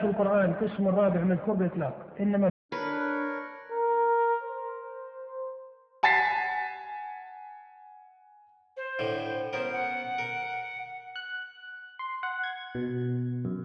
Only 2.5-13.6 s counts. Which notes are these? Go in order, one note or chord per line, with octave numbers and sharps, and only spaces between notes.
D4 A#4 B4 C#5
A#4
C5
F#5 G#5 A5 A6 B6 C7
C5
A2 D3 E3
B3 C#4 A#4 C5
F#5
A#4
F#6
C6
F#5
G#6
B2
F#2